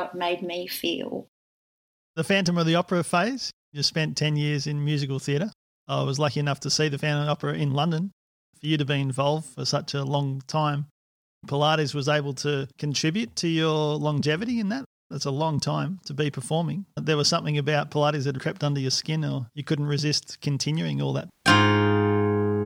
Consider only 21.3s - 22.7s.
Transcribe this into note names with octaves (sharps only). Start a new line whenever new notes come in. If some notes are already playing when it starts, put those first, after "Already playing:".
G#2 F4 G5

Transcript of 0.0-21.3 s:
it made me feel. The Phantom of the Opera phase, you spent 10 years in musical theatre. I was lucky enough to see the Phantom of the Opera in London. For you to be involved for such a long time, Pilates was able to contribute to your longevity in that. That's a long time to be performing. There was something about Pilates that crept under your skin, or you couldn't resist continuing all that